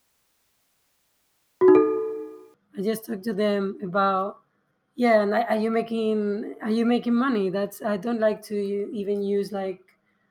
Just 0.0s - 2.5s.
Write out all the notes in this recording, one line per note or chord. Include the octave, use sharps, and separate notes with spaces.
F#4
D#4
A4